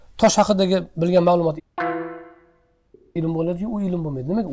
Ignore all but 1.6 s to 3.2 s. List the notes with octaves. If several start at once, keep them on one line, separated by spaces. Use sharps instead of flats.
E3 F4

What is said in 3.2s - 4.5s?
ilm bo'ladiyu u ilm bo'lmaydi. Nimaga?